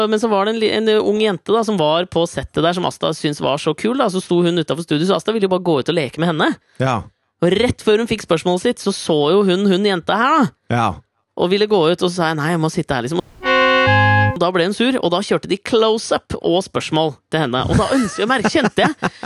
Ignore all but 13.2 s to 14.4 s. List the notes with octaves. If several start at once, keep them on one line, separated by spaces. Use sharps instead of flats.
C4 F#4 C5
G#2 G#5